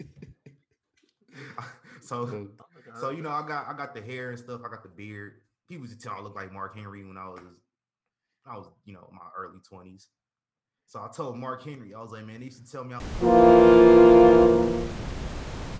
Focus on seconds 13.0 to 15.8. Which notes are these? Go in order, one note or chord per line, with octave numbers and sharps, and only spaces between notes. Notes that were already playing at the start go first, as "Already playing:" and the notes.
E3 F3 A#3 F4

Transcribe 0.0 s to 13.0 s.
so So, So you know, I got I got the hair and stuff. I got the beard. People used to tell I look like Mark Henry when I was, I was you know my early twenties. So I told Mark Henry, I was like, man, they used to tell me I